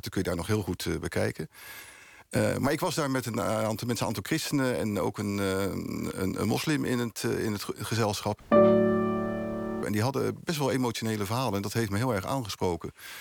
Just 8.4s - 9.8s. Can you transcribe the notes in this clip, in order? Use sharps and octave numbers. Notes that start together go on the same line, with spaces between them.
A2 F#3 D5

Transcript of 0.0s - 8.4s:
Dat kun je daar nog heel goed bekijken. Uh, maar ik was daar met een aantal mensen, een aantal christenen... en ook een, uh, een, een, moslim in het, in het gezelschap.